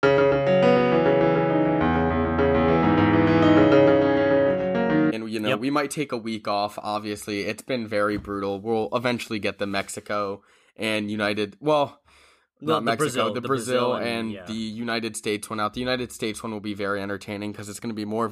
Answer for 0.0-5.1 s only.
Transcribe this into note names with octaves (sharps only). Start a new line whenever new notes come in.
C#3
C#3
C#3
F#3
B3
F#3
E3
C#3
E3
C#3
D#4
E3
E2
C#3
E2
E2
C#3
E2
E3
G#2
G#2
E3
E3
D#4
C#3
C#3
C#3
C#4
C#4
C#3
F#3
F#3
A#3
D#3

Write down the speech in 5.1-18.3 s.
And you know Yep. we might take a week off. Obviously, it's been very brutal. We'll eventually get the Mexico and United. Well. Not the Mexico, Brazil- the, the Brazil, Brazil and, yeah. the United States one out. The United States one will be very entertaining because it's going to be more of